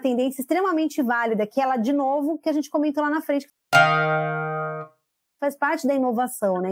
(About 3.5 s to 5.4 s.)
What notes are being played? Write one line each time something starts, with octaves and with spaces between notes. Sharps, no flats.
D#3 F5